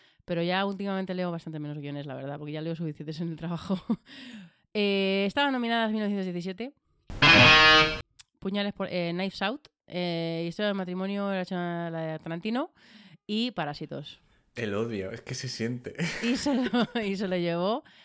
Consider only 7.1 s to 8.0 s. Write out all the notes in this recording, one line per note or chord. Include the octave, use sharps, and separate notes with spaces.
D3
E3
G#2
B2
D#3